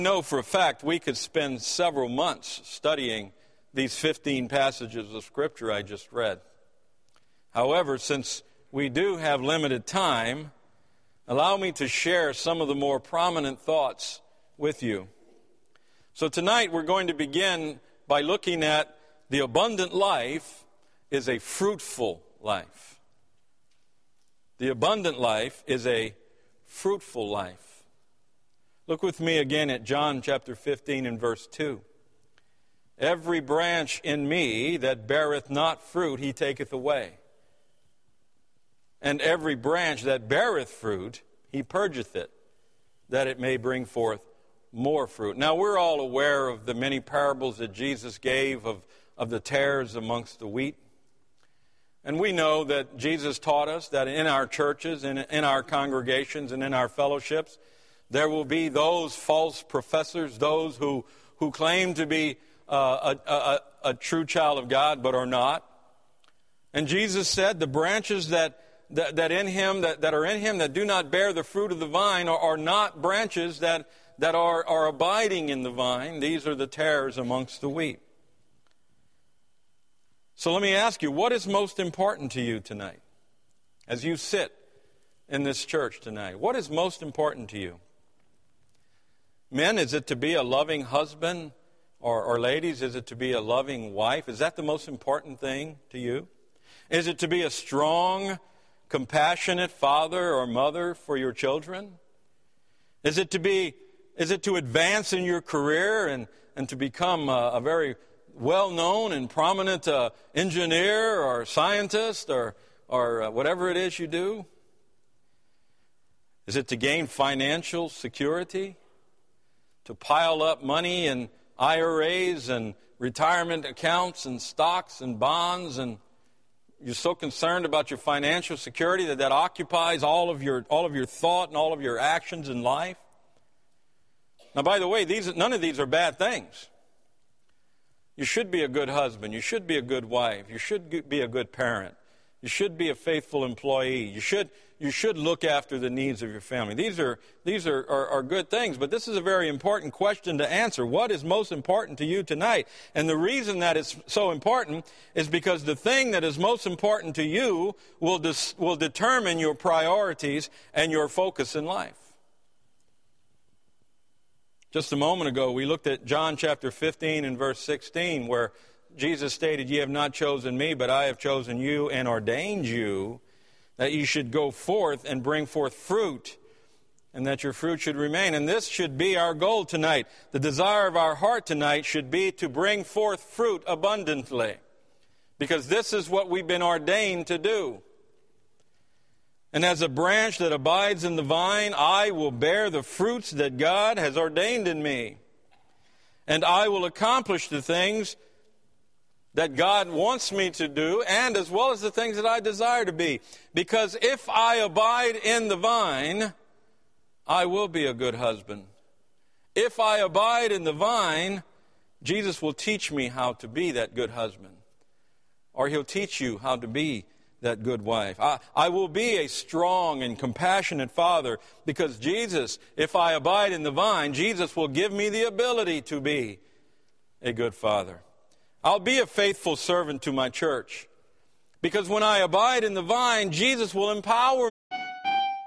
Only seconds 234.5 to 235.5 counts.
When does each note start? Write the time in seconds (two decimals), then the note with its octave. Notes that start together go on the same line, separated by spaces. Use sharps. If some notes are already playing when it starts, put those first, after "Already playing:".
234.72 F#5
235.05 G5